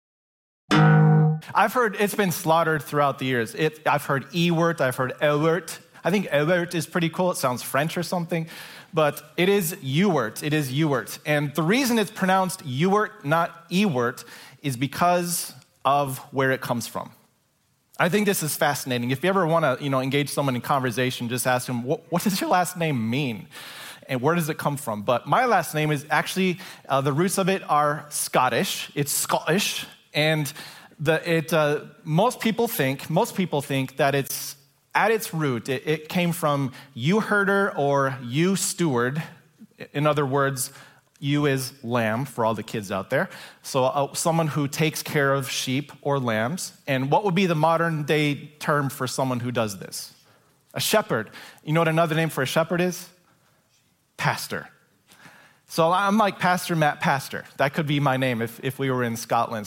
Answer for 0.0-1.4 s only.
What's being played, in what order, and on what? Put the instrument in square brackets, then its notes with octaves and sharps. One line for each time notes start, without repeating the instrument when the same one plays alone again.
[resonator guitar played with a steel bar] G#2 [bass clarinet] D#3 [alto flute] F#5